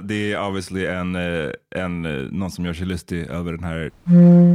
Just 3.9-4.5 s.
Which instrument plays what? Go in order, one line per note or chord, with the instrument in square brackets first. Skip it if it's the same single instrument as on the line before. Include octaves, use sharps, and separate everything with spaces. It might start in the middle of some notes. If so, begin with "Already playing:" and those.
[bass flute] F3